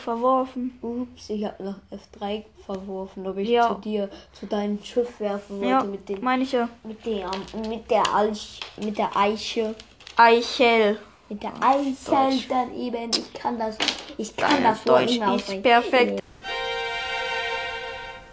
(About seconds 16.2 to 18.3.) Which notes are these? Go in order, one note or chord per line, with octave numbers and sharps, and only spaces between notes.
A#4 C5 F5 G5 A#5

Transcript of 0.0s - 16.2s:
verworfen. Ups, ich habe nach F3 verworfen, ob ich Ja. zu dir, zu deinem Schiff werfen wollte Ja, mit, den, meine ich ja. mit, der, mit der Eich, mit der Eiche. Eichel. Mit der Eichel dann eben. Ich kann das. Ich kann Dein das Deutsch nicht aussprechen. perfekt.